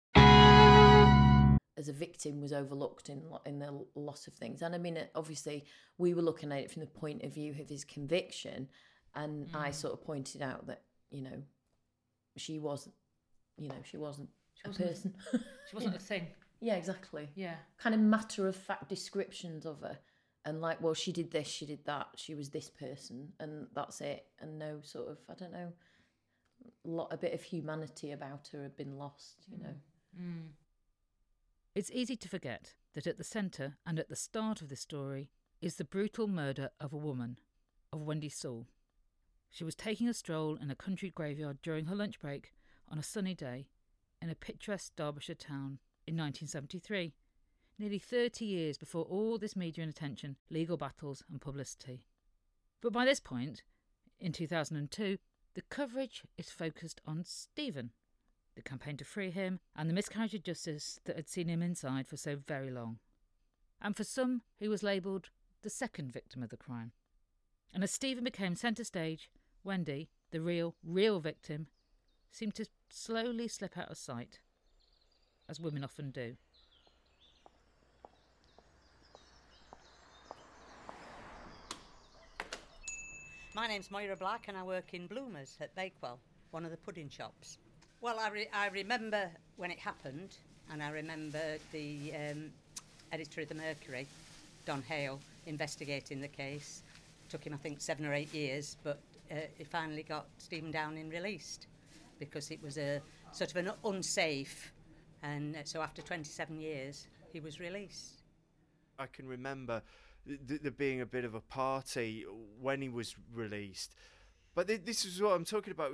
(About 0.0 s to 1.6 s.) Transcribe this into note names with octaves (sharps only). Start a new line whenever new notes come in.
C#2 B2 G#4 F#5 B5